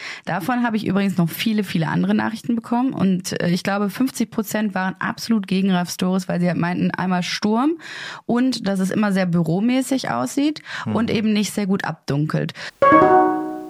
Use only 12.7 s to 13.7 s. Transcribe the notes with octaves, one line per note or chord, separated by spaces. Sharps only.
C#5
D#4
F#4